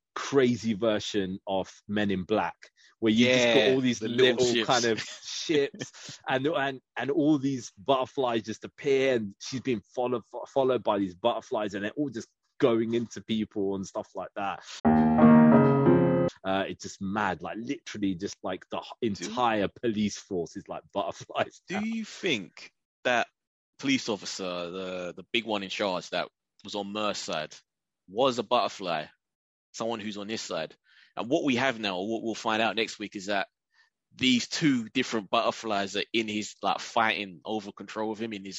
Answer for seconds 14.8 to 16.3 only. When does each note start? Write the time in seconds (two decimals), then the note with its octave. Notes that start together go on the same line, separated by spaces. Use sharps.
14.85 D#2
15.18 D#3 A#3
15.52 C#3
15.86 F3 C4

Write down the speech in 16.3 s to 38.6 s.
Uh, it's just mad, like literally, just like the entire police force is like butterflies. Do you think that police officer, the the big one in charge that was on Murn's side, was a butterfly, someone who's on this side. And what we have now, or what we'll find out next week, is that these two different butterflies are in his like fighting over control of him in his